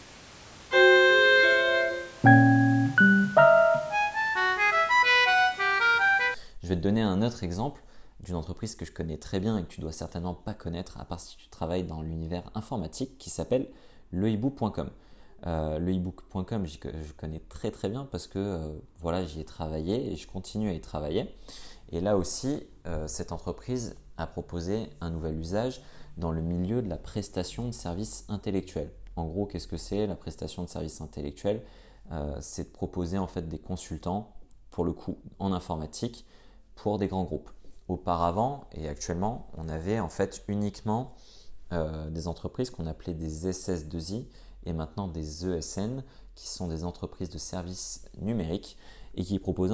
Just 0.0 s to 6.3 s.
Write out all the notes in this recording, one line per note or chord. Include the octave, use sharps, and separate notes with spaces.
F#4 C5 G5
G#4
F4 C#5 E5
A#2 C#4 G5 G#6
G3 F#6
D#5 E5 A#5 F6
G#5
A5
F#4
G#4
E5
B5
B4
F#5
G4
A#4
G5
B4